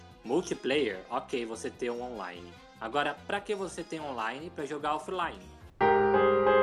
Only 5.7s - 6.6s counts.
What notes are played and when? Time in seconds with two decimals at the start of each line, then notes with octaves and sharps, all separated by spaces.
5.81 G#2 G4 A#4
6.14 G3 G#4 C5
6.46 G#4 C5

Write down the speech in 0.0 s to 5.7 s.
Multiplayer, ok, você ter um online. Agora, pra que você tem online pra jogar offline?